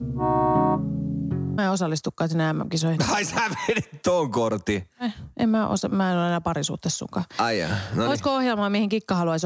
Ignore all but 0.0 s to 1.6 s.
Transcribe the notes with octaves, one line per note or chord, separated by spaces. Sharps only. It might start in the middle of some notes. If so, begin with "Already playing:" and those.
Already playing: C#2 B2 A#3
D#4 F#4
E2 C#3 G#3 C#4
F#2 C#3 F#3